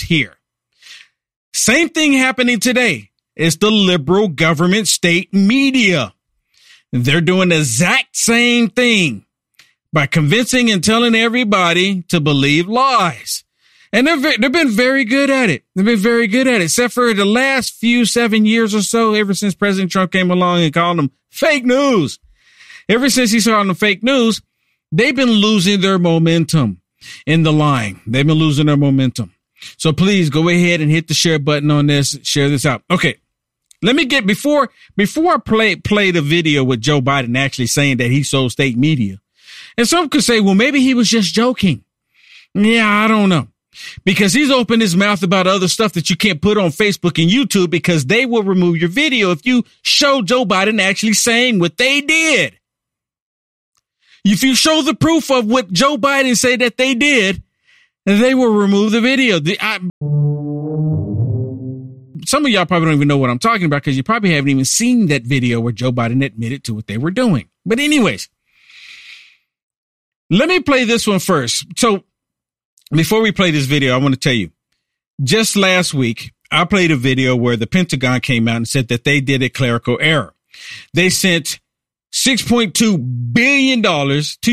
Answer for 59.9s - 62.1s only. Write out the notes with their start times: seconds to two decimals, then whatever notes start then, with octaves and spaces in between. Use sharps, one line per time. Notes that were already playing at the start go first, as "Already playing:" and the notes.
60.01 D3
60.61 D#3
60.92 G2
61.02 G#2
61.13 A#2
61.23 C3